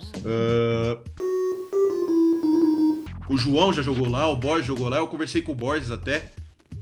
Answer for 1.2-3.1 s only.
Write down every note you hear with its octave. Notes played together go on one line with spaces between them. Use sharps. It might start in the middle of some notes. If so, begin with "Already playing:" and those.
Already playing: F#4
G4
F4
E4
D#4
E4
D#4
D#4